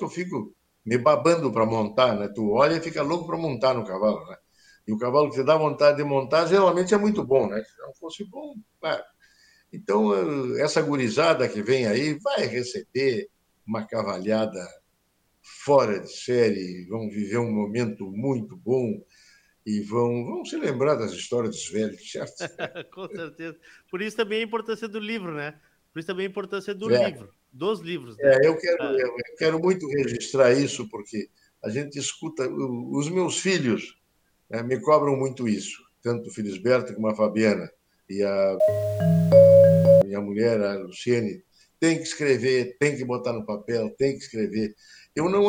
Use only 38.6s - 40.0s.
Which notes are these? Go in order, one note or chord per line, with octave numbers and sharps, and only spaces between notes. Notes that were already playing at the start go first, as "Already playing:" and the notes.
Already playing: D#5
G#2
E3
G#2 C#5
E3
C#5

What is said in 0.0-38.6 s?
eu fico me babando para montar, né? Tu olha e fica louco para montar no cavalo, né? E o cavalo que te dá vontade de montar geralmente é muito bom, né? Se não fosse bom, claro. Então, essa gurizada que vem aí vai receber uma cavalhada fora de série, vão viver um momento muito bom e vão, vão se lembrar das histórias dos velhos, certo? Com certeza. Por isso também a importância do livro, né? Por isso também a importância do é. livro, dos livros. Né? É, eu quero, ah. eu quero muito registrar isso, porque a gente escuta, os meus filhos né, me cobram muito isso, tanto o Felisberto como a Fabiana e a